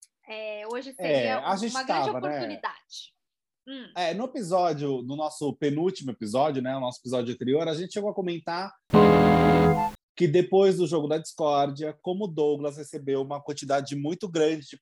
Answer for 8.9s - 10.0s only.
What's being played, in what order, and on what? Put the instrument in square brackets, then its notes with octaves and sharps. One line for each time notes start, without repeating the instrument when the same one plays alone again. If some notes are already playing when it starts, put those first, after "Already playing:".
[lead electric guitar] E2 D4 [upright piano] G#3 C6 [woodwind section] B3 D#4 F5 [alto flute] G#4
[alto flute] A5